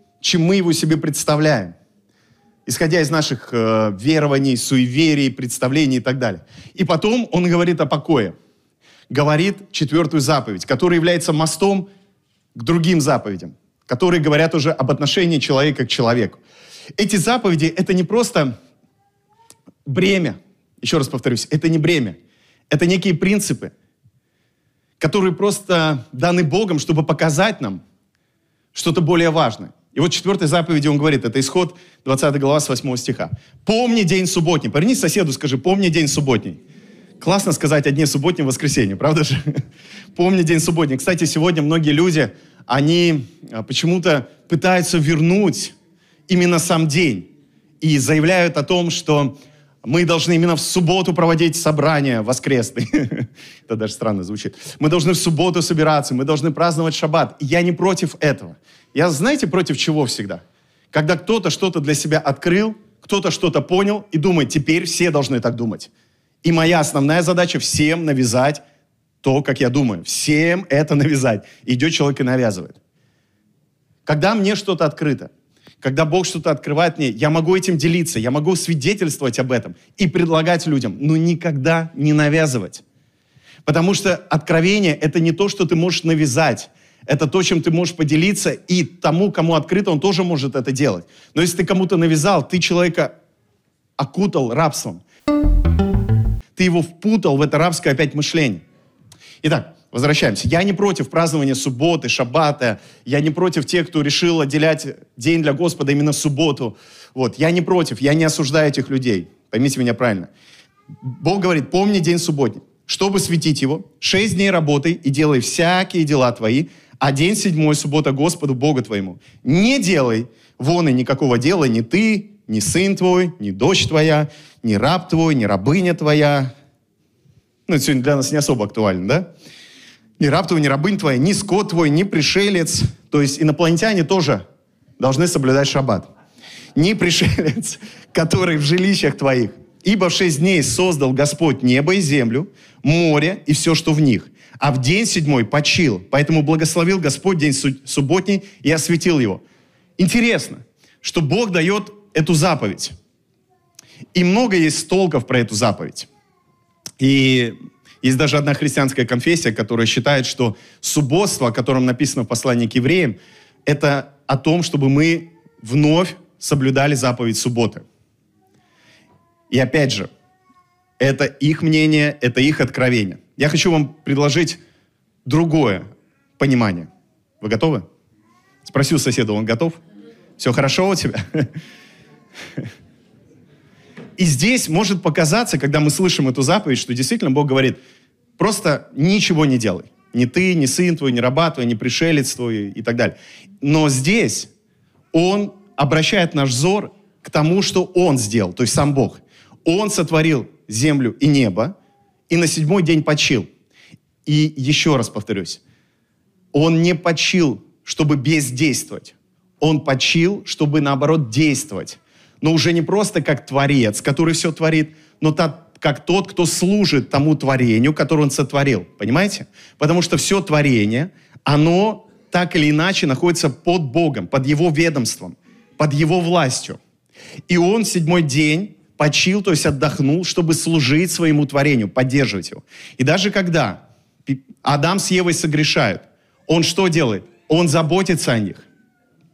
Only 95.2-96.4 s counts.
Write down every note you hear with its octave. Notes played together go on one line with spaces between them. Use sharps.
D4
F1
E2
G3
A1
A2
G#1